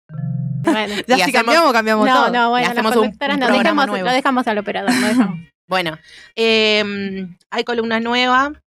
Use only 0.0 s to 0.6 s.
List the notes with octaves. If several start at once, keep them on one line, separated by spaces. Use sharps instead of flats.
C3 D#3 F3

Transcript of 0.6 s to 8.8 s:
Bueno. Ya Y si hacemos- cambiamos, cambiamos No, todo. no, bueno, Y hacemos las conductoras un no, dejamos, nuevo. lo dejamos al operador. no dejamos. Bueno, eh, hay columna nueva,